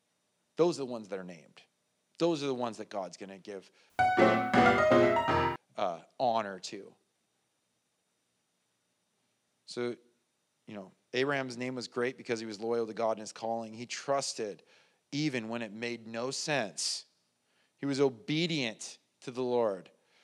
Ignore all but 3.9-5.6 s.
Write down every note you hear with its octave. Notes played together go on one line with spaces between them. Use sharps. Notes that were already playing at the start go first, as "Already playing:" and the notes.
F#5
A#2 F#3 A3 C4
C2 A#2 G3 B3 F#5
F5
D#5
B2 G#3 C4 F4 D#5
E5
A#5
F2 C3 D#3